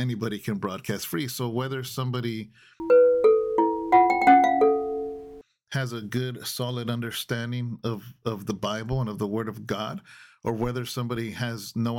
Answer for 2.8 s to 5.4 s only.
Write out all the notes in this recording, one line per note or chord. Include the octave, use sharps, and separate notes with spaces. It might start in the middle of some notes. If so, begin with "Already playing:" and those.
Already playing: E4
B4
A4
E4
F4 F#5
G5
G5
C#4 F#5
F5
A4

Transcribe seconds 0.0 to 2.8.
anybody can broadcast free. So whether somebody